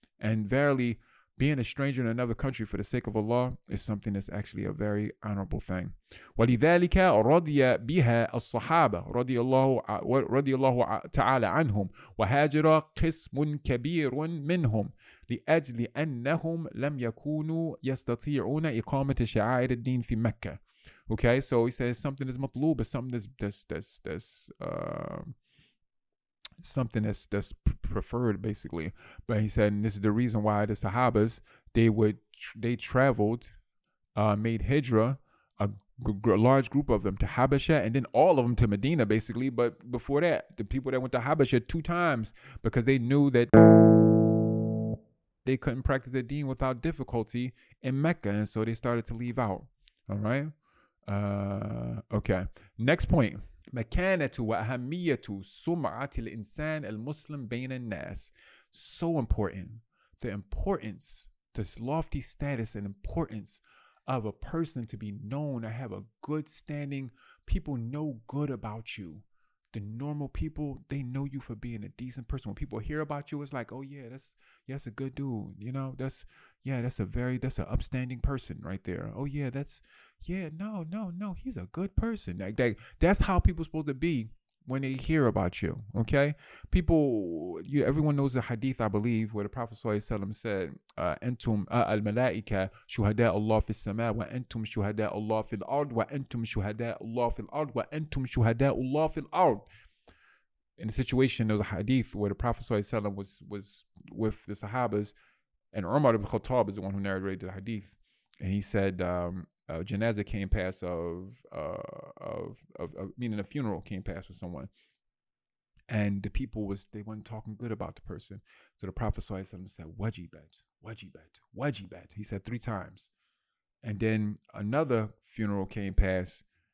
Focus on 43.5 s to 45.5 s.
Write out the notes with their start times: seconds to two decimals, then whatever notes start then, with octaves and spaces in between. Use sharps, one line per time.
43.54 A2 E3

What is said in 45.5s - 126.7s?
they couldn't practice their deen without difficulty in Mecca, and so they started to leave out. All right. Uh, okay. Next point. مكانة وأهمية سمعة الإنسان المسلم بين الناس so important the importance this lofty status and importance of a person to be known or have a good standing people know good about you the normal people they know you for being a decent person. When people hear about you it's like oh yeah that's yeah, that's a good dude you know? That's yeah that's a very that's an upstanding person right there. Oh yeah that's yeah no no no he's a good person. Like that that's how people supposed to be when they hear about you. Okay, people, you, everyone knows the hadith, I believe, where the Prophet ﷺ said, "Entum al malaika shuhada Allah fi sama wa entum shuhada Allah fil ard wa entum shuhada Allah fil ard wa entum shuhada Allah fil ard." In a situation, there was a hadith where the Prophet ﷺ was was with the Sahabas, and Umar ibn Khattab is the one who narrated the hadith, and he said, um, uh, janazah came past of, uh, of, of, of, meaning a funeral came past with someone. And the people was, they weren't talking good about the person. So the Prophet said, wajibat, wajibat, wajibat. He said three times. And then another funeral came past